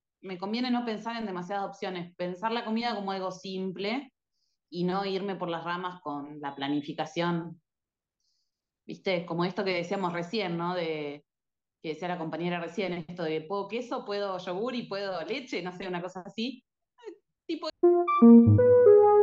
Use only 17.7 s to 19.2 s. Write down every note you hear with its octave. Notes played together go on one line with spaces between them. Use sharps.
F4
D6
A#3
G#2
B4
G#4
G#4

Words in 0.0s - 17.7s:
me conviene no pensar en demasiadas opciones, pensar la comida como algo simple y no irme por las ramas con la planificación. ¿Viste? Como esto que decíamos recién, ¿no? De que decía la compañera recién, esto de puedo queso, puedo yogur y puedo leche, no sé, una cosa así. Tipo